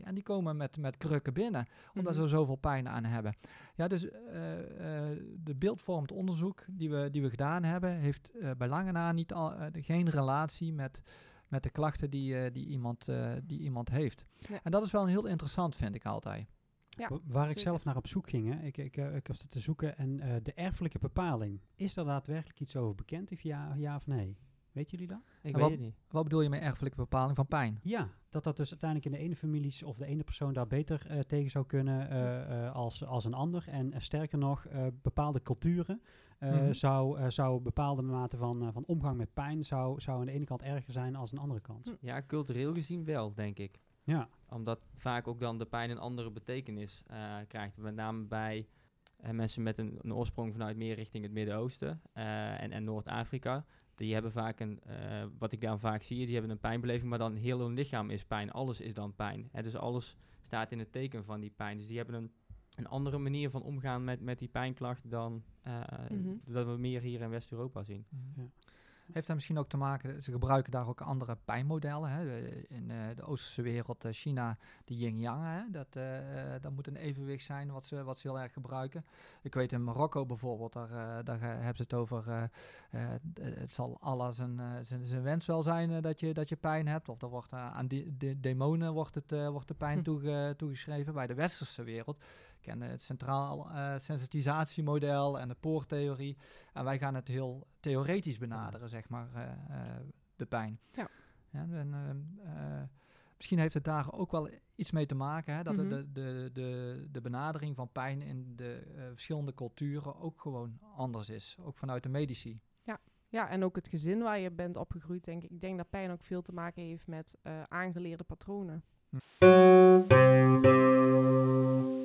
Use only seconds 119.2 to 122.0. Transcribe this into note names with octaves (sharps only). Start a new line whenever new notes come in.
F#3
C3
C3